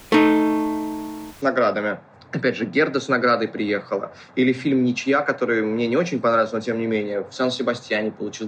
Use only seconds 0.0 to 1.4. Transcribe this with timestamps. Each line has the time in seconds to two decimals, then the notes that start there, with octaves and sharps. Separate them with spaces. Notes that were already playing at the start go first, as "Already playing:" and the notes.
0.12 A3 D#4